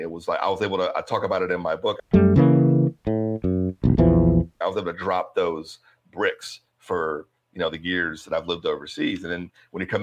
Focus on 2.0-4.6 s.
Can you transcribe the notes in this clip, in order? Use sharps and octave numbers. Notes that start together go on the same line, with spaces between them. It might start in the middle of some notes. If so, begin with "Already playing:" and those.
F#2 G3 A3
C#3 E3 A#3
A2
F#2
E1 B1
A#1 E2 E3 F3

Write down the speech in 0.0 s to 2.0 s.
It was like I was able to. I talk about it in my book.